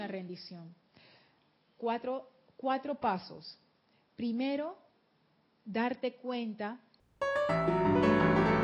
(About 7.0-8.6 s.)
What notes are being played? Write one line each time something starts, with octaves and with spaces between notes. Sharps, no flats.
C#5
D5
A1 E5
F#3
G2
B4
A3 C#5
A1
F#3 G4
A4